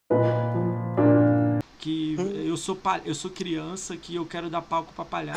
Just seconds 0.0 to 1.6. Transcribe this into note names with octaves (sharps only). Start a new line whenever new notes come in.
A#2 B4 D#5
F3
A#2 A#3 D4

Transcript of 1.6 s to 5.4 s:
Que hum. eu, sou eu sou criança, que eu quero dar palco pra palhaço.